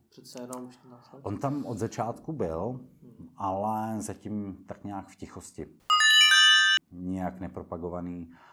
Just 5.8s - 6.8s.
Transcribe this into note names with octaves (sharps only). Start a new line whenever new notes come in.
D#6
A6
F#7
D7
G6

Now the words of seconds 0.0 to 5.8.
Přece jenom 14 let. On tam od začátku byl, hmm. ale zatím tak nějak v tichosti.